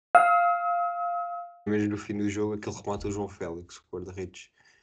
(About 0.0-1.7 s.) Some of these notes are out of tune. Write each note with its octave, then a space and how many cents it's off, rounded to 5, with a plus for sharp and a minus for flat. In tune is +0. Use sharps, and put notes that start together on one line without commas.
F5 +0 E6 -45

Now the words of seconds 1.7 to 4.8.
mesmo no fim do jogo, aquele remate do João Félix, o guarda-redes